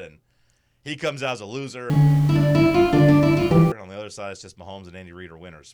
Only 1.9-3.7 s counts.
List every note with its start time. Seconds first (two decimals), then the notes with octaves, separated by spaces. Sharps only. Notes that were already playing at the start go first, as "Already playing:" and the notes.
Already playing: D3 C#4
2.29 E4
2.35 D4
2.55 E4
2.74 F4
2.93 D3 D4
3.08 D4
3.23 E4
3.37 F4
3.51 E3 G4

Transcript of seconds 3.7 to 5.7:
And on the other side, it's just Mahomes and Andy Reid are winners.